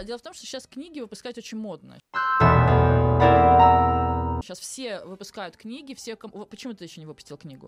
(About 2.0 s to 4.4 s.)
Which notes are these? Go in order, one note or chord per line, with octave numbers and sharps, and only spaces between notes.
C6 E6 F#6 G6
D#1 A1 E2 B2 A4 E5
E2
C4 E4 A#4 D5 F#5 B5
A#5 E6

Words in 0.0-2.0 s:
Дело в том, что сейчас книги выпускать очень модно.